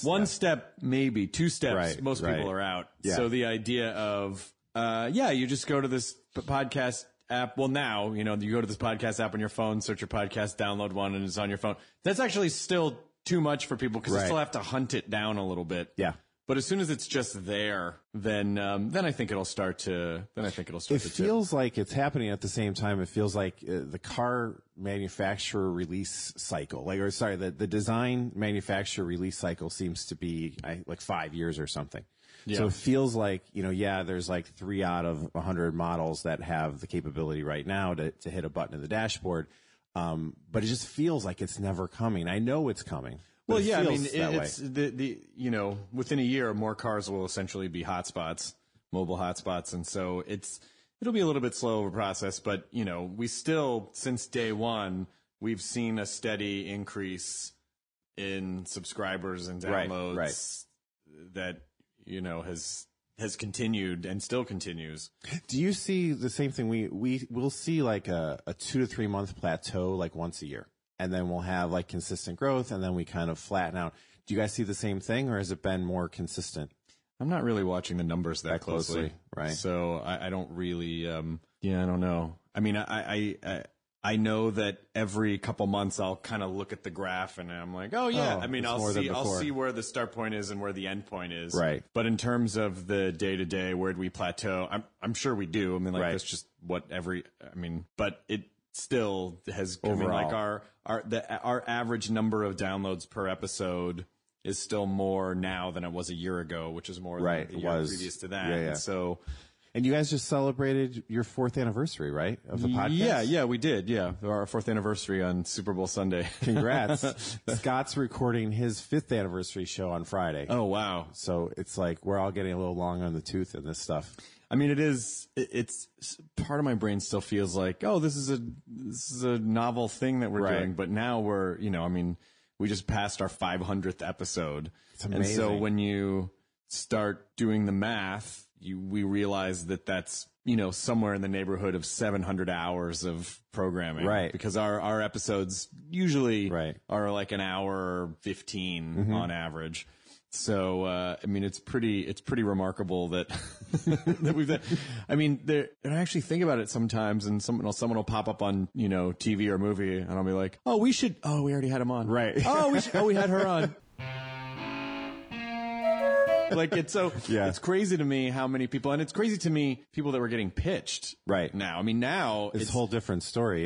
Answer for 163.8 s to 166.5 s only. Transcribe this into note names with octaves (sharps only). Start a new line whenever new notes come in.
C3
C#4 E4
A#3
E5
C#5
E4 E5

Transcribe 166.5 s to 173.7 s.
Like it's so. Yeah. It's crazy to me how many people, and it's crazy to me people that were getting pitched Right. now. I mean, now It's, a whole different story.